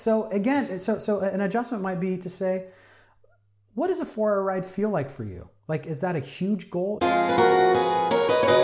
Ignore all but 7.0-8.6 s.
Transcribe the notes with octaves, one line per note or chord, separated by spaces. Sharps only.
F2 F3 G#3 F4 G#4
B4
F#4 A#4
G#4 B4
A#4 C#5
B4 D#5
C#5
C#3 F#3 B4 D#5